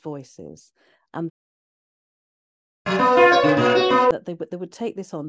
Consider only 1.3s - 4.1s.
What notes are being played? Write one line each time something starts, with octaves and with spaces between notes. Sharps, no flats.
F#3
B3
F4
C#5
D3
A#2
F#4
B3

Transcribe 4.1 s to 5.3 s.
that they would they would take this on.